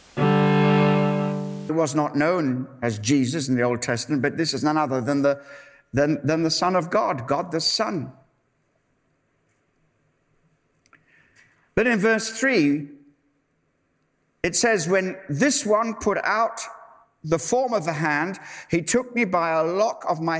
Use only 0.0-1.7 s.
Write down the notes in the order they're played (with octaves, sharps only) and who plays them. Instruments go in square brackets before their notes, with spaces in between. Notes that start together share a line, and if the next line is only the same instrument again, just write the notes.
[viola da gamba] D3 G3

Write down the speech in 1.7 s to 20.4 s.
was not known as Jesus in the Old Testament, but this is none other than the, than, than the Son of God, God the Son. But in verse 3, it says, When this one put out the form of the hand, he took me by a lock of my